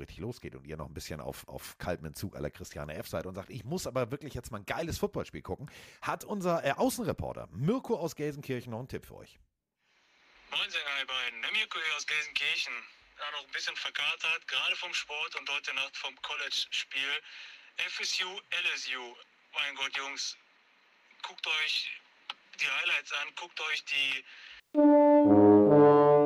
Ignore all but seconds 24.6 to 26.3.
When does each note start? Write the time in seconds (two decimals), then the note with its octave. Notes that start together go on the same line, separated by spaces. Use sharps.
24.76 D4
25.26 G#2
25.67 D3